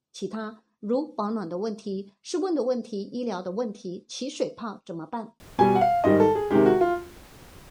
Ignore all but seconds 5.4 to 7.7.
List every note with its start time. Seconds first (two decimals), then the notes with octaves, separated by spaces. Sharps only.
5.58 B2 G3 G#5
5.75 F#5
5.81 F5
6.04 G#2 D#3 G3 D#5
6.20 A4
6.35 G#4
6.50 C3 D#3 G#3 G4
6.66 F#4
6.81 F4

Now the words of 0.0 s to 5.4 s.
其他如保暖的问题、室温的问题、医疗的问题、起水泡怎么办？